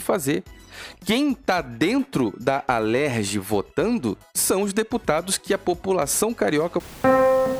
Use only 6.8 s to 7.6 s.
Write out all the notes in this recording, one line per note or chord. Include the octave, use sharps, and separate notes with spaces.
C4